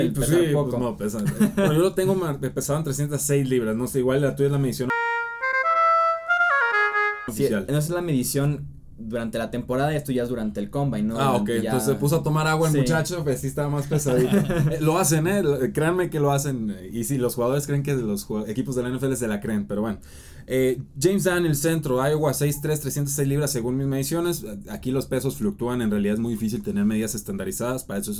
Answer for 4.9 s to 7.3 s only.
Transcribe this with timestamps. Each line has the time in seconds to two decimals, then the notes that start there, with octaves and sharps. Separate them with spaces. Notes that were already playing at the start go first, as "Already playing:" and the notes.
Already playing: A#4
5.42 C5
5.53 C5
5.64 E5
5.75 E5
6.29 F5
6.40 F5
6.51 C#5
6.62 A#4
6.73 G#4
6.94 G#4